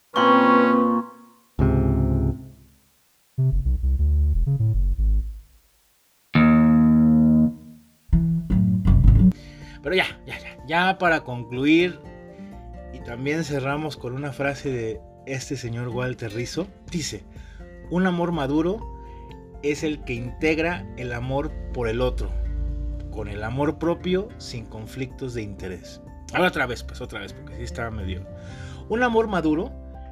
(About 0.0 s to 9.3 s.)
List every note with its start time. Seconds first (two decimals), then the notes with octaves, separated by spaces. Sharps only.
0.16 A#2 C4 C#4 B4 G5 A#5 C6 C#6
1.59 C#2 G#2 C3
3.38 C3
3.52 F#1
3.65 B1
3.83 C2
3.98 D2
4.34 E1
4.46 C#3
4.59 A2
4.74 F#1
4.98 G#1
6.35 D#2
8.13 E3
8.50 F#2 A2
8.85 F#1 C2
9.04 G#1 C#2
9.15 D3 F#3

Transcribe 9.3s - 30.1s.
Pero ya, ya, ya. Ya para concluir. Y también cerramos con una frase de este señor Walter Rizzo. Dice, un amor maduro es el que integra el amor por el otro. Con el amor propio sin conflictos de interés. Ahora otra vez, pues otra vez, porque sí estaba medio. Un amor maduro